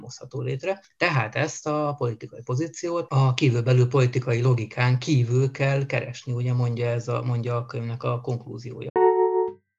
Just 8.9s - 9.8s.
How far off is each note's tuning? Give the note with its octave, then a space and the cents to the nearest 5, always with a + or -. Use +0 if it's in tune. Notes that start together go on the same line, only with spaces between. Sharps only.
F#4 +0 A4 +0 A#5 +0